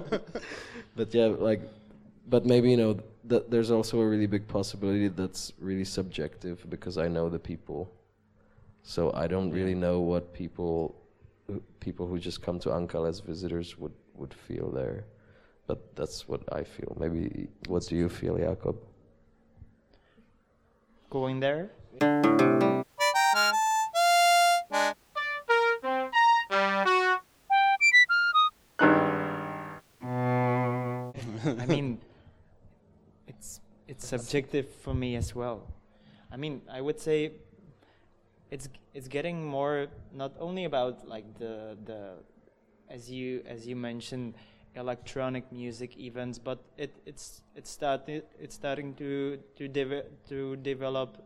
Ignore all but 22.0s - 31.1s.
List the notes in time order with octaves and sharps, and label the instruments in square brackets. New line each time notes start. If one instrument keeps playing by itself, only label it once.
[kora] D3
A2
C3
G3
[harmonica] D5 B5
G5 A#5
G#3 F6
A5
F5
G#3 D4
[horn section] D5
A#4
C4
A#5
G3
F#4
[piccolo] G5
D7
B6
F6
D#6
[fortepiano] G#1 G2 D#4 F#6
[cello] B2